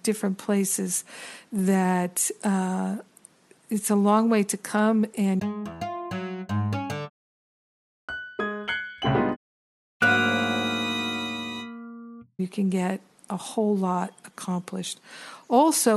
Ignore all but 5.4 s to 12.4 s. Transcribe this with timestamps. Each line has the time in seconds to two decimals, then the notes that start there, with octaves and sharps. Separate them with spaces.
5.41 G#3
5.66 E2
5.81 F4
6.11 F#3
6.49 G#2
6.73 C#4
6.90 D3
8.09 F#6
8.39 G#3 D#6 G#6
8.68 F#6 G#6 C7 C#7 F#7 G7
9.02 C2 A2 C#3 G5 F#7
9.15 G3 G#3 B3 D4 D#4 F4
10.02 D2 G#2 F#3 A#3 F5 B5 D#6 F#6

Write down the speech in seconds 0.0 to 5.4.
different places, that uh, it's a long way to come and